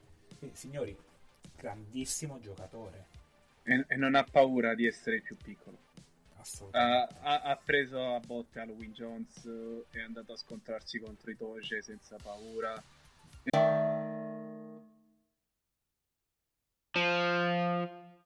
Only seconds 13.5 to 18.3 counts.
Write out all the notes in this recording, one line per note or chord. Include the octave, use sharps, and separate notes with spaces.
D#3 A3 D5 E5 G5
F3